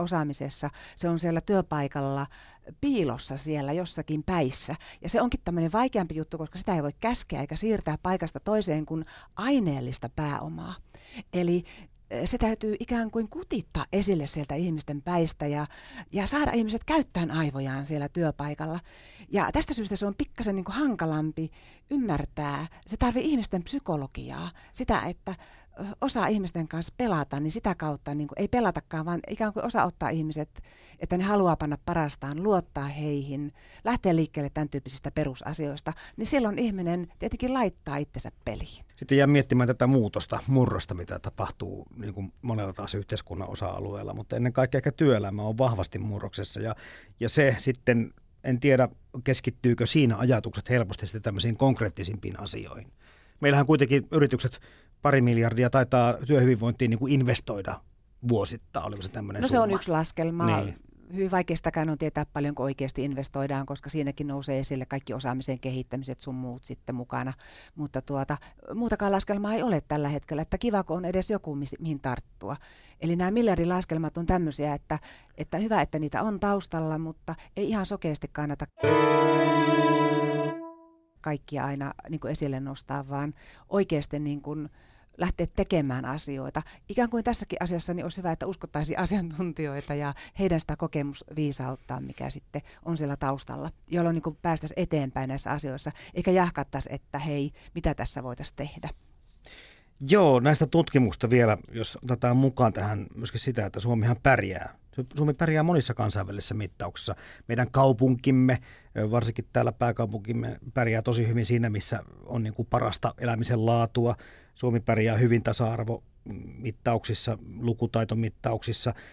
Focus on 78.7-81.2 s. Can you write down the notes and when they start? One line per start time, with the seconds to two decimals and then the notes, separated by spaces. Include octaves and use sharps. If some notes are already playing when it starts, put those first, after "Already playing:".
78.83 D3 D#3 E4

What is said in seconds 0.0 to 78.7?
osaamisessa. Se on siellä työpaikalla piilossa siellä jossakin päissä. Ja se onkin tämmöinen vaikeampi juttu, koska sitä ei voi käskeä eikä siirtää paikasta toiseen kuin aineellista pääomaa. Eli se täytyy ikään kuin kutittaa esille sieltä ihmisten päistä ja, ja saada ihmiset käyttämään aivojaan siellä työpaikalla. Ja tästä syystä se on pikkasen niin kuin hankalampi ymmärtää. Se tarvii ihmisten psykologiaa, sitä, että osaa ihmisten kanssa pelata, niin sitä kautta niin kuin, ei pelatakaan, vaan ikään kuin osa ottaa ihmiset, että ne haluaa panna parastaan, luottaa heihin, lähteä liikkeelle tämän tyyppisistä perusasioista, niin silloin ihminen tietenkin laittaa itsensä peliin. Sitten jää miettimään tätä muutosta, murrosta, mitä tapahtuu niin kuin monella taas yhteiskunnan osa-alueella, mutta ennen kaikkea ehkä työelämä on vahvasti murroksessa ja, ja se sitten, en tiedä keskittyykö siinä ajatukset helposti sitten tämmöisiin konkreettisimpiin asioihin. Meillähän kuitenkin yritykset pari miljardia taitaa työhyvinvointiin niin kuin investoida vuosittain, oliko se tämmöinen No se summa? on yksi laskelma. Niin. hyvin vaikeastakään on tietää paljonko oikeasti investoidaan, koska siinäkin nousee esille kaikki osaamisen kehittämiset sun muut sitten mukana. Mutta tuota, muutakaan laskelmaa ei ole tällä hetkellä, että kivako on edes joku, mihin tarttua. Eli nämä miljardilaskelmat on tämmöisiä, että, että hyvä, että niitä on taustalla, mutta ei ihan sokeasti kannata